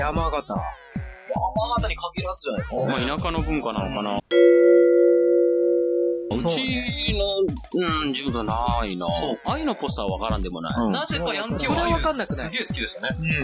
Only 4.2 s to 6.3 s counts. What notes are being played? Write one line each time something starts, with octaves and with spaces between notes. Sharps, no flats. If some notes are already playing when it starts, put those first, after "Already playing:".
F4 B4 C#5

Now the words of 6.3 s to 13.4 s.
うちの、うん、自分はないな。そうあゆのポスターはわからんでもない。うんなぜかヤンキーそれははわかんなくないすげえ好きでしたね。